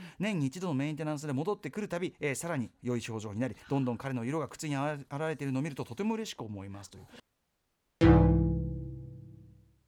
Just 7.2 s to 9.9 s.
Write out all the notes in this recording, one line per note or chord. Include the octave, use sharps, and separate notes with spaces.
C2 G#2 E3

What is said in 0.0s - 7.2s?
年に一度のメンテナンスで戻ってくるたび、えー、さらに良い表情になりどんどん彼の色が靴に現れているのを見るととても嬉しく思いますという。